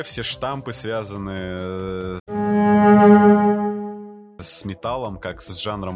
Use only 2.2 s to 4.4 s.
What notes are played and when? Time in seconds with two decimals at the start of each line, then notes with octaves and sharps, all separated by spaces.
2.32 G#3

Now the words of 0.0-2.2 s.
все штампы связаны э,